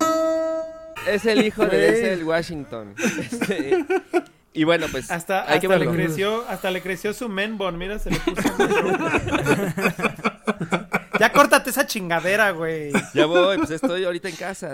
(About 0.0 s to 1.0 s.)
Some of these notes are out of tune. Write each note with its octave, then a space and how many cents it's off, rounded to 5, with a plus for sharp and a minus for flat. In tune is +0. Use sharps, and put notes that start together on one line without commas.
E4 -40